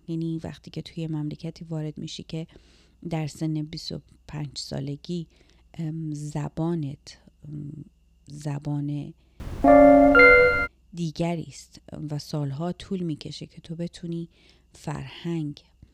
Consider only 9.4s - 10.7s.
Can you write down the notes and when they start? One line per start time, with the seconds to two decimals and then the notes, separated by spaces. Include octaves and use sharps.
9.64 C#4 D5 F5
10.15 B4 F6 C7